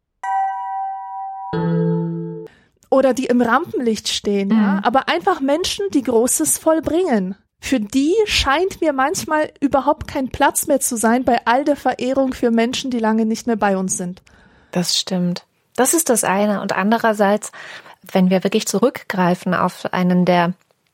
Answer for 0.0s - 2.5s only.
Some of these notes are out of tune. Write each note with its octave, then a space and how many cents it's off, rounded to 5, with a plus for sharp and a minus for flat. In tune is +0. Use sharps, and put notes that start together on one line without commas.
G5 -20 B5 -30
E3 +25 A4 +0